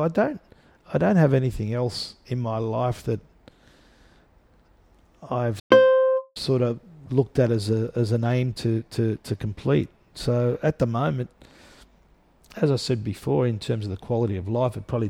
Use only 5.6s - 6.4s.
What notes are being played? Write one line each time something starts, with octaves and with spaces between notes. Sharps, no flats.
C5